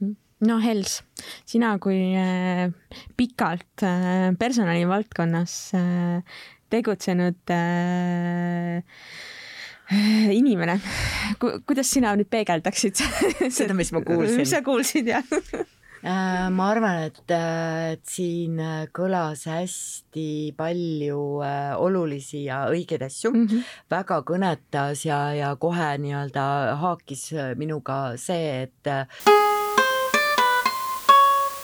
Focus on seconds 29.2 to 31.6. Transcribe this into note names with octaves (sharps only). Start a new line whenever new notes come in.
G#4
C5
D5
B4
C6
C#5